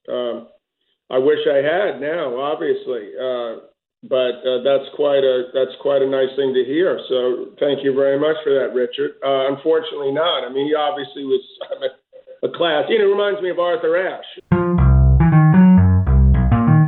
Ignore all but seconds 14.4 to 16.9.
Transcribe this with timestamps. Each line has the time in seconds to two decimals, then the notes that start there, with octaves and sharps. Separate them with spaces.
14.52 F3
14.78 C2
15.20 E3
15.32 D#3
15.54 F#3
15.77 F#2
16.07 C2
16.34 B1
16.52 A#2
16.67 D#3